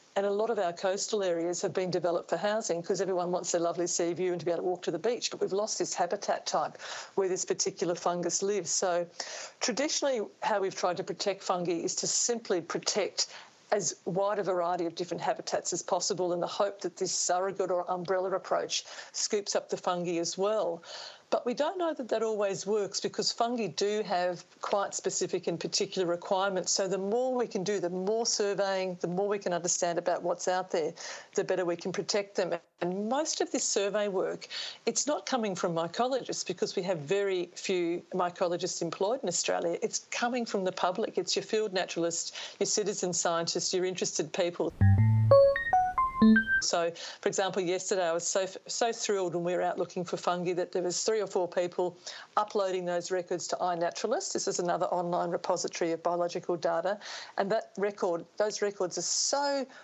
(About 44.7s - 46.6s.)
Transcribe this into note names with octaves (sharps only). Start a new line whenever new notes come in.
G2
A2
C#5
A#6
F#5
C6
A3
G6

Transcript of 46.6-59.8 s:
So, for example, yesterday I was so so thrilled when we were out looking for fungi that there was three or four people uploading those records to iNaturalist. This is another online repository of biological data. And that record, those records are so